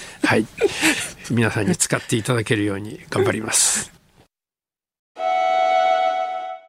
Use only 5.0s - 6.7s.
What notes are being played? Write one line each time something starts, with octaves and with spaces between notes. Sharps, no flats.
E5 F#5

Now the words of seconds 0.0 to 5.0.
はい、皆さんに使っていただけるように頑張ります。